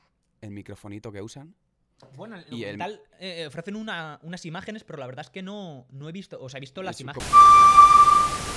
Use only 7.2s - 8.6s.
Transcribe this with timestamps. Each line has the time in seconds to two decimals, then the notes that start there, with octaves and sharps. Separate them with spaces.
7.34 D6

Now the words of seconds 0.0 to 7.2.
El microfonito que usan. Bueno, el documental eh, ofrecen unas imágenes, pero la verdad es que no, no he visto, o sea, he visto las imágenes.